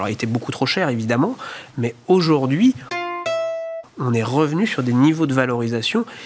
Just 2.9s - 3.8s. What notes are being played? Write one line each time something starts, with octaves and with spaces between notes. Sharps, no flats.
F4
E5